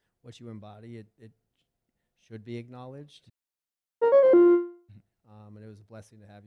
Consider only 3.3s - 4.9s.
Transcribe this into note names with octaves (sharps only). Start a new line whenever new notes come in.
A#4
C#5
C5
F4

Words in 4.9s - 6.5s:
Mhm. um, and it was a blessing to have